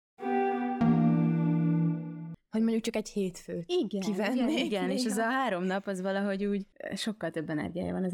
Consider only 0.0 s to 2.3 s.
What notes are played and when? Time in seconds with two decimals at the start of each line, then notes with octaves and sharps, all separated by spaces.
0.20 B3 G4
0.81 E3 A#3 D4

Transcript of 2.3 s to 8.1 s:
hogy mondjuk csak egy hétfőt igen, kivennék. Igen, igen, és ez a három nap az valahogy úgy sokkal több energiája van az